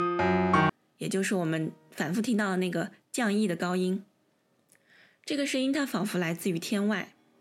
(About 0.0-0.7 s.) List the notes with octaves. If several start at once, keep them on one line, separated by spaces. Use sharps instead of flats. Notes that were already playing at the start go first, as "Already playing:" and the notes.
Already playing: F3 D#6
F#2
D#3 C#6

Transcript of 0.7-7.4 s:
也就是我们反复听到的那个降 E 的高音。这个声音它仿佛来自于天外，